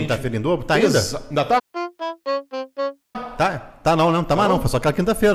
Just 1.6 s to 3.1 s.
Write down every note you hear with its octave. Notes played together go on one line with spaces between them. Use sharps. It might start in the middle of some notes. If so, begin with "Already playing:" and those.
F4
E4
C#4
C4
C#4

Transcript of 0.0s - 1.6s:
Quinta-feira em dobro? Tá ainda? Exa- Ainda tá?